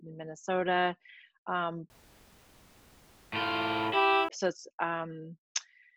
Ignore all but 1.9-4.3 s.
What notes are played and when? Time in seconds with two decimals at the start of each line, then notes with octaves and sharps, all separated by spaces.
3.33 A2 F4
3.93 E4 G4